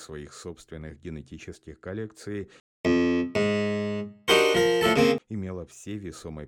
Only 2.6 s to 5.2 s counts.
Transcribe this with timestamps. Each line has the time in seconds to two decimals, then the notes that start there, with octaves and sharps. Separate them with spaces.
2.85 F2
3.35 G#2
4.28 D4 D#4 F#4 G4 A#4 C5
4.54 F3 A#4
4.81 A2 F3 A4 A5
4.96 C#3 A#3 C4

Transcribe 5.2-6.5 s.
имела все весомые